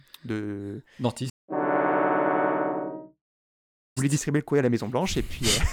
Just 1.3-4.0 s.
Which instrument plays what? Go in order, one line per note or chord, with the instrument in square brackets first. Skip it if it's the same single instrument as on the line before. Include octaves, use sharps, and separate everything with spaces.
[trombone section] C2 D3 F#3 D#4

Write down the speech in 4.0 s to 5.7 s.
voulait distribuer le courrier à la Maison Blanche et puis